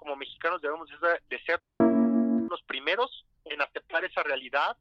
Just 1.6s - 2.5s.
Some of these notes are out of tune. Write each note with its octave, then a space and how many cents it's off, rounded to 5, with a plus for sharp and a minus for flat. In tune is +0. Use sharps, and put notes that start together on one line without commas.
A#3 +0 C#4 +0 E4 +0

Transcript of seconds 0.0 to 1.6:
como mexicanos debemos de ser